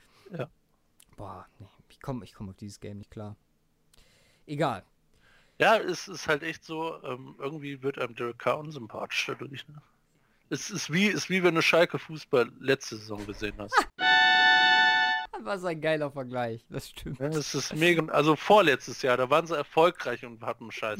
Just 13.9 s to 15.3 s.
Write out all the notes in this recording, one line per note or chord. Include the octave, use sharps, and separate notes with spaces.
F#5 A5